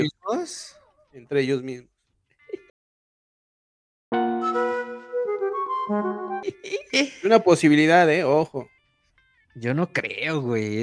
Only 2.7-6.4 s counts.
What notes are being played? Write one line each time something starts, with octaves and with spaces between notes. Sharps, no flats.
A#3 F4 F#5
E6
B4
B4
G#4
G4
C#6
C6
G#3
F#4
F#4
G5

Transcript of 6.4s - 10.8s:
Una posibilidad, ¿eh? Ojo. Yo no creo, güey.